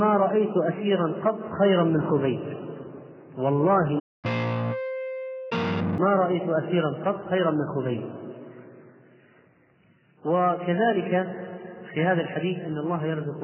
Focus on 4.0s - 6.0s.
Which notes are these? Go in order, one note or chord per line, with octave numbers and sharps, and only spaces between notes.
A#2 A#3 C5
G2 F3 A#3 A#4